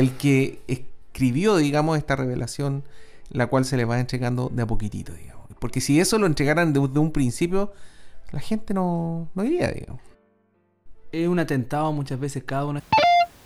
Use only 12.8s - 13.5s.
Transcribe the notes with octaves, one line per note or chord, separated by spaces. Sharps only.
A5
D5
F5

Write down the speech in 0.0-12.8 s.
el que escribió, digamos, esta revelación, la cual se le va entregando de a poquitito, digamos. Porque si eso lo entregaran de, un principio, la gente no, no iría, digamos. Es un atentado muchas veces cada una